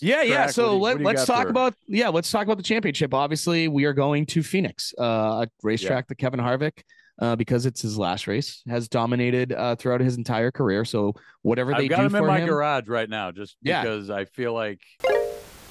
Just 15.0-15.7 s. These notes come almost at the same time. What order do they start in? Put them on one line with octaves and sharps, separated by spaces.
C5 F5 G#4 D5 A#4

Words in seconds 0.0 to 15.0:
Yeah, yeah. So you- let, let's talk for- about yeah, let's talk about the championship. Obviously, we are going to Phoenix, uh, a racetrack that Kevin Harvick, uh, because it's his last race, has dominated uh, throughout his entire career. So whatever they I've got do him in my him, garage right now just Yeah. because I feel like